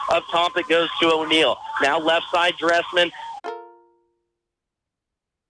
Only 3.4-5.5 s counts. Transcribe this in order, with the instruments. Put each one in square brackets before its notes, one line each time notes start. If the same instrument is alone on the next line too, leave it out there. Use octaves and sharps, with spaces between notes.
[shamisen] F4 A4 A#4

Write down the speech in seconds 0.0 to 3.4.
Up top, it goes to O'Neill. Now left side, Dressman.